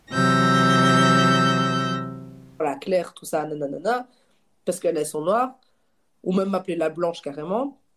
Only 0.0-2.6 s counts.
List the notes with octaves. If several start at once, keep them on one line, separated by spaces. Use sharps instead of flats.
C3 E3 F#3 E6 G6 A#6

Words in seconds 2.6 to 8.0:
la Claire, tout ça, nanana, parce qu'elles sont noires, ou même m'appeler la Blanche carrément.